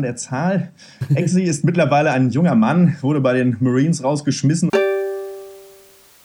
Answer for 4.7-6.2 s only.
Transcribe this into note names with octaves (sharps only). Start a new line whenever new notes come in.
G4 D5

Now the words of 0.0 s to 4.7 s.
der Zahl. Axie ist mittlerweile ein junger Mann, wurde bei den Marines rausgeschmissen